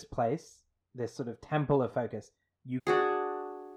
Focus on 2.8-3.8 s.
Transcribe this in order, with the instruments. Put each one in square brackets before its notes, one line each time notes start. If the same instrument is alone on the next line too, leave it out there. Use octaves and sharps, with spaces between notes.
[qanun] D4 F#4 G#4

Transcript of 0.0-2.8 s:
place, this sort of temple of focus. You